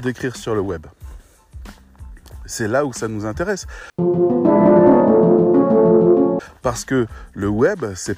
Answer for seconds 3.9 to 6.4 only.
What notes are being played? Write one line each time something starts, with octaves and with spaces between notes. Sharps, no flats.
F3
F3
B3
G#3 D4 E4
F3
D4
F3
B3 C#4 D#4
A3
F3
F3
C#4
A3
F3
F3
C#4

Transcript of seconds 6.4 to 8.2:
Parce que le web, c'est